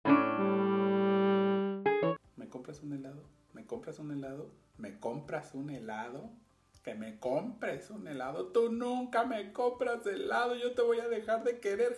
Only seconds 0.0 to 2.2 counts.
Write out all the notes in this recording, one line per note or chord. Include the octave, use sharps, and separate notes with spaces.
A2 C#4 D4
G3
G#4
E3 C#5